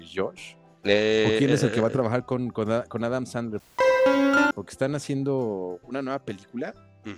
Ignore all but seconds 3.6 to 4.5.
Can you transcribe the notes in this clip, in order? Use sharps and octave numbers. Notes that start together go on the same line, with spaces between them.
C5 B5
C#4
D4 F6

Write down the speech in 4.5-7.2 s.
Porque están haciendo una nueva película,